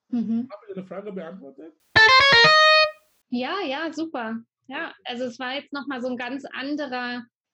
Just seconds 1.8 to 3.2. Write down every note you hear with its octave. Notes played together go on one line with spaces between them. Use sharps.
A4
C5
C#5
A#4
D#5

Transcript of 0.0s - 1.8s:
Mhm. Habe ich eine Frage beantwortet?